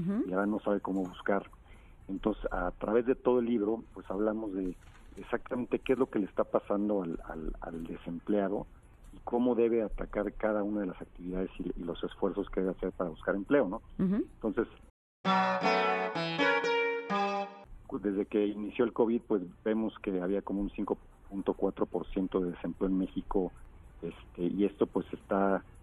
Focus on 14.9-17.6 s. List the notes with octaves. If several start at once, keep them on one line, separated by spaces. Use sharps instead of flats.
B2 F#3
F#2 A3 B3
E3
C#4 A#4 B4
A#4
G3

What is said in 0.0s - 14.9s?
y ahora no sabe cómo buscar. Entonces, a través de todo el libro, pues hablamos de exactamente qué es lo que le está pasando al, al, al desempleado y cómo debe atacar cada una de las actividades y, y los esfuerzos que debe hacer para buscar empleo, ¿no? Ujú. Entonces,